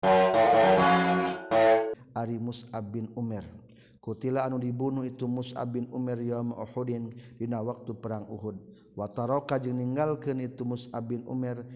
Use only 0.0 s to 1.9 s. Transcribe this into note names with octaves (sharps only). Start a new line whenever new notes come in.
F#2
A2
A#2
A2
F#2
F2
A2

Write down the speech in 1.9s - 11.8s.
ari Mus'ab bin Umar kutila anu dibunuh itu Mus'ab bin Umar yaum Uhudin dina waktu perang Uhud. Wa taraka jeung ninggalkeun itu Mus'ab bin Umar